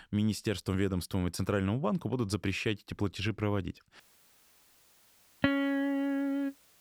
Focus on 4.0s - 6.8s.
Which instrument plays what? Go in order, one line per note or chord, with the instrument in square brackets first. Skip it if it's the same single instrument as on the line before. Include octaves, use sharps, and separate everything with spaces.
[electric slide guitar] C#4